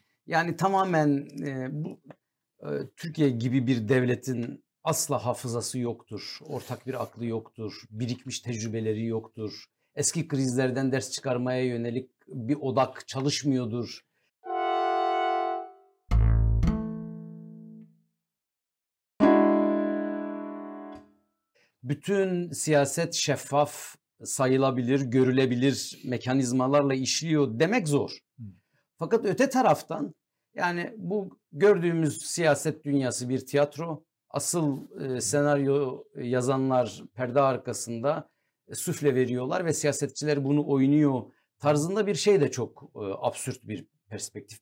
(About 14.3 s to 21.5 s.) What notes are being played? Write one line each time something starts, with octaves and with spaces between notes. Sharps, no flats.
F4 G4 A4 E5 F#5
A1
E3 A3
G#3 D4 E4 F#4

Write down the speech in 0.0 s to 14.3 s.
Yani tamamen e, bu Türkiye gibi bir devletin asla hafızası yoktur. Ortak bir aklı yoktur. Birikmiş tecrübeleri yoktur. Eski krizlerden ders çıkarmaya yönelik bir odak çalışmıyordur.